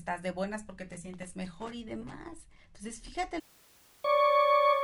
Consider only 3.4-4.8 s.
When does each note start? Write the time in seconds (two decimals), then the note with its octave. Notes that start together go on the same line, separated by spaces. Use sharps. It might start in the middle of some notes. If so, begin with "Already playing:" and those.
4.04 C#5 D5 C#6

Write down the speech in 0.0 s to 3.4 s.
estás de buenas, porque te sientes mejor y demás. Entonces, fíjate